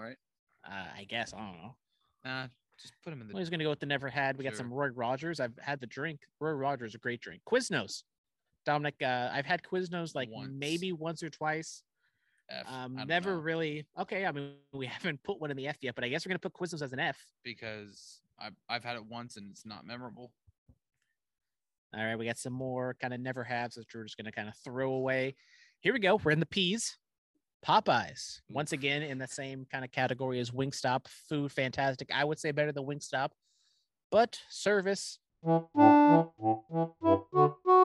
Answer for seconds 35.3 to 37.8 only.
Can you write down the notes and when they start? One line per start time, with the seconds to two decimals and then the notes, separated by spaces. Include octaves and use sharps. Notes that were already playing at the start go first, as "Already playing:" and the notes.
35.45 E3
35.77 A2 D4
36.09 E3
36.41 A2
36.72 E3
37.03 G2 E4
37.35 D3 F#4
37.67 F#4